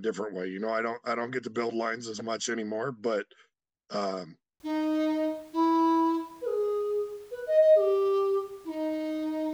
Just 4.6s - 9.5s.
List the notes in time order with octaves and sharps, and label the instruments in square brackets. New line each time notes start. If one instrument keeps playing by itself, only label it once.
[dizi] D#4
E4
B4
G#4
B4
D#5
D#5
G#4
G4
E4
D#4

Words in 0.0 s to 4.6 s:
different way. You know, I don't I don't get to build lines as much anymore, but um,